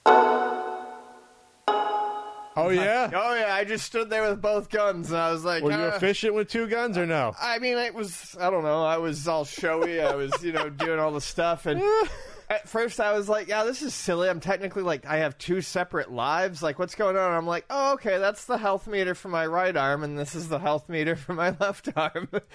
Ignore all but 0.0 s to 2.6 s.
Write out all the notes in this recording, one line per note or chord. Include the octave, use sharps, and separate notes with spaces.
B3 F#4 A4
G#4